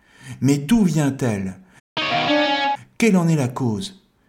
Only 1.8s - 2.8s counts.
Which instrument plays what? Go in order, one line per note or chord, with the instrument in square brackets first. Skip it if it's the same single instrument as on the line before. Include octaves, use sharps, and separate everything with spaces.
[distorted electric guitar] D#4 C#5
[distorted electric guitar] B2 D#3 [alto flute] F5
[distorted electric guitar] C#4 [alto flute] D4
[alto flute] G#5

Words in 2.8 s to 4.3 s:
Quelle en est la cause?